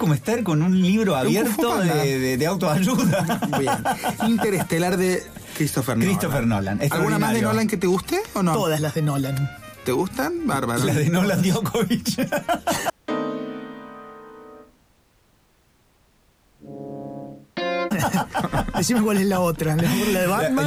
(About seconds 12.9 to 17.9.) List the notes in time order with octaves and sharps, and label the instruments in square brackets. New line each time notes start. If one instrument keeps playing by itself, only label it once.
[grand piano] D#3 A3 B3 C4 D4 D#4
[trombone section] D2 G#2 C#3
[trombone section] F#3 C#4 C5 [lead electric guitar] F4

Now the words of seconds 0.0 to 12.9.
como estar con un libro abierto de, de- de autoayuda. Bien. Interestelar de Christopher Nolan. Christopher Nolan, ¿Alguna más de. Nolan que te guste o no? Todas las de Nolan. ¿Te gustan? Bárbaro. La de Nolan Djokovic.